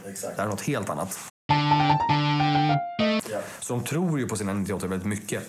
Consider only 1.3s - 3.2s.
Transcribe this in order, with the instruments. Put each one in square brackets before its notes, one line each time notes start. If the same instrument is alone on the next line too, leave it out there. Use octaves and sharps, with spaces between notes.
[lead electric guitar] D3 [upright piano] A5
[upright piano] A5
G5
A5
A#5
[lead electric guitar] D3 [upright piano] A5
[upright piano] G5
G5
F5
[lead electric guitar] A3 [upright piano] D#5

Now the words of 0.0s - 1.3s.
Exakt. Det här är något helt annat.